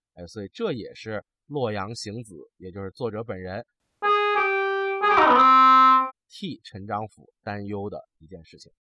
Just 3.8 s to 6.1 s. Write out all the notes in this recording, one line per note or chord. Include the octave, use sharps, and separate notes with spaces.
G#4
G4
G#4
G4
D#4
B3
C4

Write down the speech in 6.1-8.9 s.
替陈章甫担忧的一件事情。